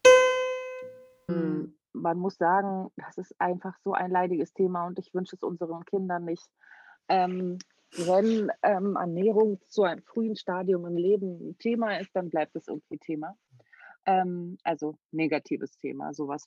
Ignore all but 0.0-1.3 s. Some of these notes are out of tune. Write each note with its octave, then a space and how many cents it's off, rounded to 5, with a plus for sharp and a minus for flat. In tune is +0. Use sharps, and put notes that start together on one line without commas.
C5 -40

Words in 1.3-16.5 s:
mm. Man muss sagen, das ist einfach so ein leidiges Thema und ich wünsche es unseren Kindern nicht. Ähm, wenn ähm, Ernährung zu einem frühen Stadium im Leben ein Thema ist, dann bleibt es irgendwie Thema. Ähm, also negatives Thema, sowas